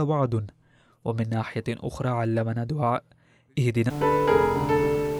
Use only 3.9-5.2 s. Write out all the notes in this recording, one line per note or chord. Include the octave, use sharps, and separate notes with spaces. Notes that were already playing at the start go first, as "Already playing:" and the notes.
Already playing: D3
G3 A4 B4
F1 G#4 A#4
D3
A4
G3